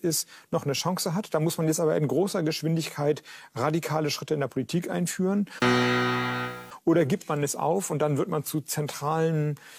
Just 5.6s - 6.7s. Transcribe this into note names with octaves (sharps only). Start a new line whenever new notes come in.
B1 B2